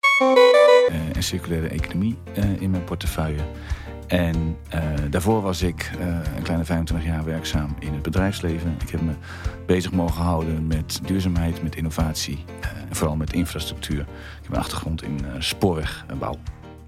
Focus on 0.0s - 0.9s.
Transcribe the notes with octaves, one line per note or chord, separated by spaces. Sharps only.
C#6
C4
B4
D5
B4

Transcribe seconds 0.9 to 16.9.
en circulaire economie in mijn portefeuille. En daarvoor was ik een kleine 25 jaar werkzaam in het bedrijfsleven. Ik heb me bezig mogen houden met duurzaamheid, met innovatie en vooral met infrastructuur. Ik heb een achtergrond in spoorwegbouw.